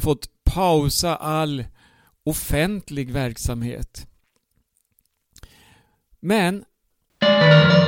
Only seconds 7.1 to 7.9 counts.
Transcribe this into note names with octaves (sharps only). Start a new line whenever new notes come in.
G#3 D5
D#3 B4
A#4
F2
D5